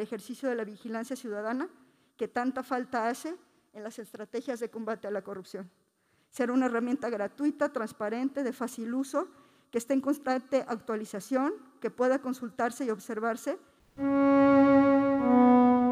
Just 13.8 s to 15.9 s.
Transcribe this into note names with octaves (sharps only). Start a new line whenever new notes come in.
C#4
B3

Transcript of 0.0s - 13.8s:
ejercicio de la vigilancia ciudadana que tanta falta hace en las estrategias de combate a la corrupción. Será una herramienta gratuita, transparente, de fácil uso, que esté en constante actualización, que pueda consultarse y observarse